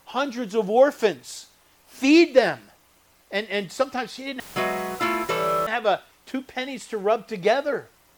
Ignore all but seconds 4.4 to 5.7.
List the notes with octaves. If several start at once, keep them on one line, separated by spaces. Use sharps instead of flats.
F#3 G#3 F#4 B4 E5
A3 E4 F4
E3 G3 A4 B4 C#5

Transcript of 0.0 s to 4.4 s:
hundreds of orphans, feed them, and and sometimes he didn't